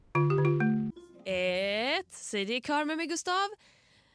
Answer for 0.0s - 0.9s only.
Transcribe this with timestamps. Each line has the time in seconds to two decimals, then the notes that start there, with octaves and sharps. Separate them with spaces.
0.15 D3 F4
0.30 G4
0.38 D3
0.45 F4
0.60 A3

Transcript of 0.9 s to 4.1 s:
ett, säg det i kör med mig Gustav,